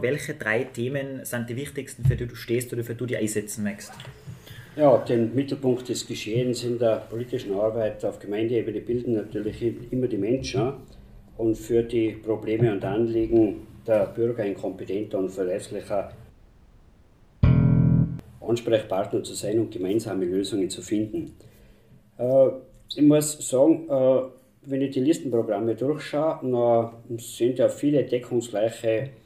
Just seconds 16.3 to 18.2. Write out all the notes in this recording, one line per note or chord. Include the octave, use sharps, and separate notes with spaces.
E1 C#3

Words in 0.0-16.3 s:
Welche drei Themen sind die wichtigsten, für die du stehst oder für die du dich einsetzen möchtest? Ja, den Mittelpunkt des Geschehens in der politischen Arbeit auf Gemeindeebene bilden natürlich immer die Menschen und für die Probleme und Anliegen der Bürger ein kompetenter und verlässlicher